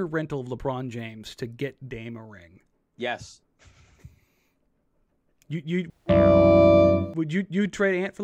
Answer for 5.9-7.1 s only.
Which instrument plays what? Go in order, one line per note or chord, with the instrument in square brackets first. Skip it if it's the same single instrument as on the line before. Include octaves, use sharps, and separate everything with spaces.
[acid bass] C2 [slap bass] F#2 G3 [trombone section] B2 E3 E4 [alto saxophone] D5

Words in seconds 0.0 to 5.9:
rental of LeBron James to get Dame a ring? Yes. You you